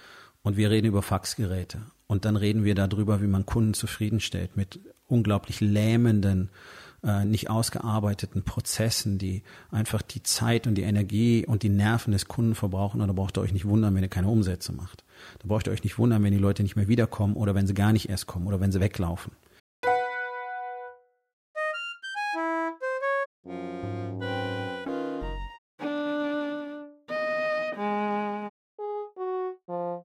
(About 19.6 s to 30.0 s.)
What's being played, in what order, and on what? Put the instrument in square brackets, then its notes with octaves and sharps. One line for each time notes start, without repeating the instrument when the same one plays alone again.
[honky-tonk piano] B4 F#5
[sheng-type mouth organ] D#5
F6
G6
G#5
E4
C5
C#5
[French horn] F#2 [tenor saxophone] F3
[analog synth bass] G#2
[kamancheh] C4 G5 [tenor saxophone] B4
[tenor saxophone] D#3 [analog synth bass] C#4 [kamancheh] F4 B4
[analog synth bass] F#1 [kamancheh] A#5
[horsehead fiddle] D4
D#5
G#3
[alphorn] G#4
F#4
F3